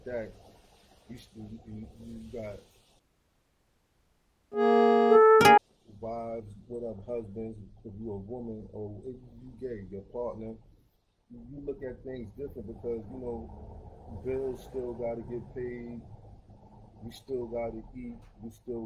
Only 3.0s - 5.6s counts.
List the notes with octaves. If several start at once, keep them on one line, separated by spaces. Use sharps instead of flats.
A#3 G#4
A4
A#3 G#4 A#4